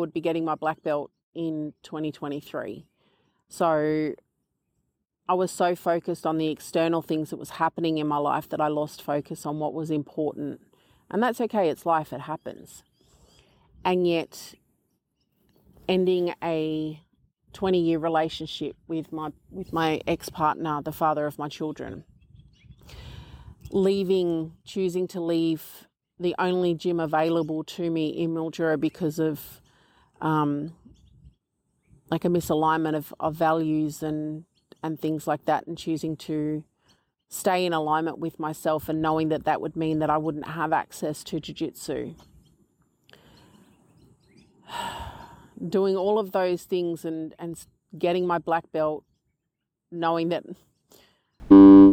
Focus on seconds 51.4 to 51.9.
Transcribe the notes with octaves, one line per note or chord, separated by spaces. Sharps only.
G2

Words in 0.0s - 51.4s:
would be getting my black belt in 2023. So I was so focused on the external things that was happening in my life that I lost focus on what was important. And that's okay, it's life, it happens. And yet ending a 20 year relationship with my with my ex-partner, the father of my children. Leaving choosing to leave the only gym available to me in Mildura because of um, like a misalignment of, of values and and things like that and choosing to stay in alignment with myself and knowing that that would mean that I wouldn't have access to jiu-jitsu. Doing all of those things and and getting my black belt knowing that